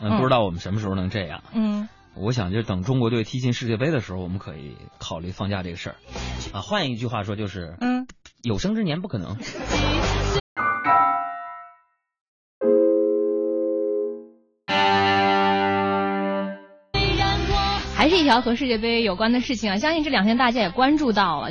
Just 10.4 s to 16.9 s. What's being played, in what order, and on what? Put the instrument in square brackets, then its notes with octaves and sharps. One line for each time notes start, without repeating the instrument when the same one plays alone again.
[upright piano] D6 D#6 F#6 C7
F5 G5 B5 E6 A#6 C#7
[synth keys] A#3 E4 G#4 C5
[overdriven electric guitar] G3 D4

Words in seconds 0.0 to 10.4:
嗯，不知道我们什么时候能这样。嗯，我想就等中国队踢进世界杯的时候，我们可以考虑放假这个事儿。啊，换一句话说就是，嗯，有生之年不可能。